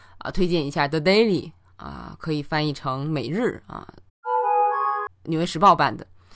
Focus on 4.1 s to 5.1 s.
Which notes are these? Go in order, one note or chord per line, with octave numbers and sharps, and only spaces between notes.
B4 A5 B5 F6
G#4 B4 G#5
G#4 C6 C#6 G#6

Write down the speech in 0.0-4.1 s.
啊，推荐一下 The Daily 啊，可以翻译成每日啊。